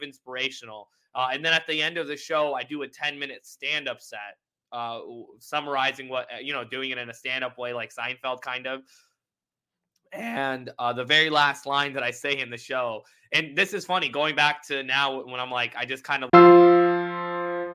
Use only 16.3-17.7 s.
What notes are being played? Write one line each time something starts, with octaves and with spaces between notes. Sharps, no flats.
F3 F4 C6 E6 C7